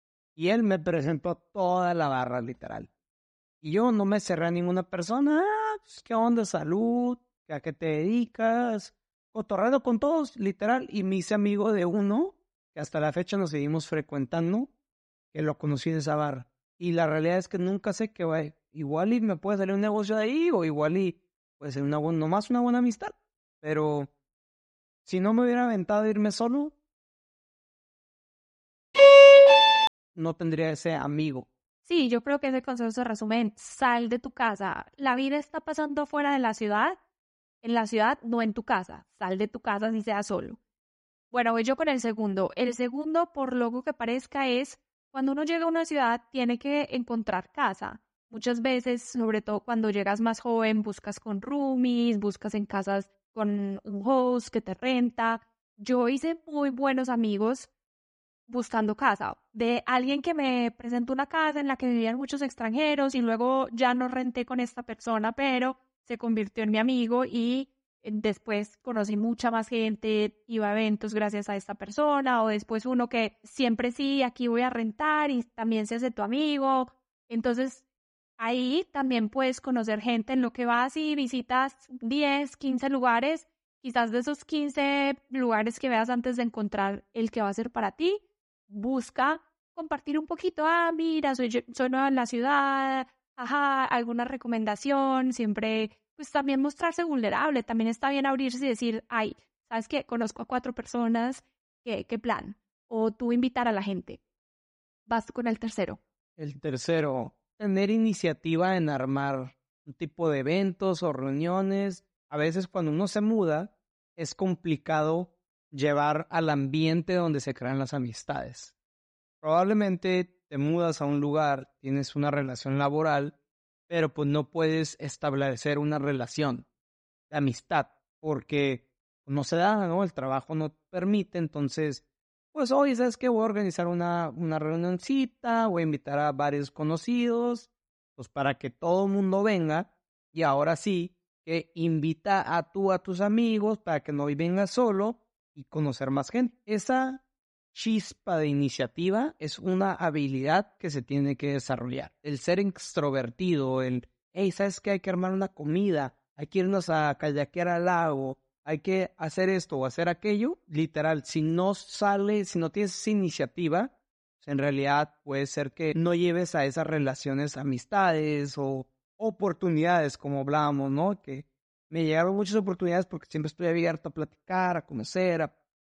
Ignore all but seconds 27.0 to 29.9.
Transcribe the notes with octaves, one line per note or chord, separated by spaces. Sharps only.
C#5
A5